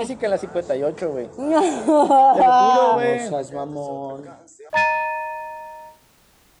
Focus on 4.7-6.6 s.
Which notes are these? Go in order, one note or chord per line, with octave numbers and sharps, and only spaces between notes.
D#5 A#5 A6 D#7